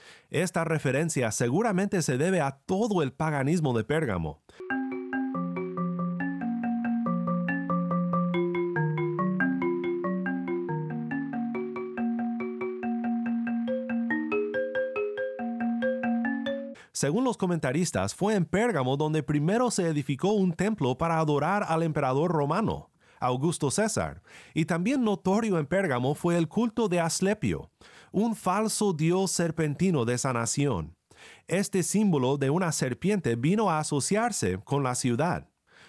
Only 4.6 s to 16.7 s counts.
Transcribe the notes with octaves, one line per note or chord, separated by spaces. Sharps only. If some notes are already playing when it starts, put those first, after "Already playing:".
Already playing: F#4
C4
F#4
C4
F3
F#4
F3
F3
C#4
A#3
A#3
A#3
F3
F3
C#4
F3
F3
F3
F4
F4
D#3
F4
F#3
C4
F4
F4
F#3
C4
F4
D#3
A#3
C#4
A#3
F#4
F#4
A#3
A#3
F#4
F#4
A#3
A#3
A#3
A#3
C5
A#3
D#4
G#4
C5
C5
G#4
C5
A#3
A#3
C5
A#3
C#4
C#5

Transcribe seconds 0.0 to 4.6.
Esta referencia seguramente se debe a todo el paganismo de Pérgamo.